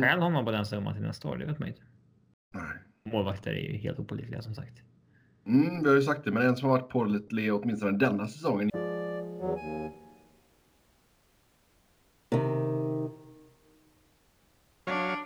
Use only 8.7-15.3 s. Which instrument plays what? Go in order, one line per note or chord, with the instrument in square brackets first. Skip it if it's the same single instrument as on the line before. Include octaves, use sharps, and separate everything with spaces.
[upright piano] F3 G#3 [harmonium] D5
[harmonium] E2 F#3
D#2 G#5
[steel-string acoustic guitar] C3 D#3
[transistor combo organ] F#3 C#5 F5 [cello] D4